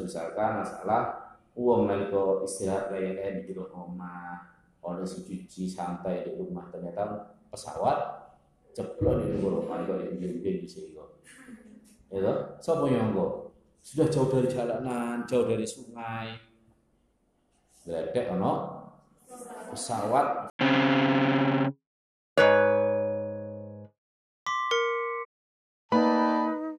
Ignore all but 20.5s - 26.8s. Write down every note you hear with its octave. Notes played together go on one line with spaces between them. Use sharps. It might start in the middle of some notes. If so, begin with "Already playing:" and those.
C#3 C4
G#2 B4 C#5
C6 D6 B6
A#4 C#7
A#3 D#4 B4 D5 G5 A5 B5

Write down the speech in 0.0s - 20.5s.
misalkan masalah uang nalika istirahat lain-lain di rumah, ada si cuci santai di rumah ternyata pesawat ceplok di tenggorokan kok di di sini kok. Ya? Sapa nyangka? Sudah jauh dari jalanan, jauh dari sungai. Gledek ono pesawat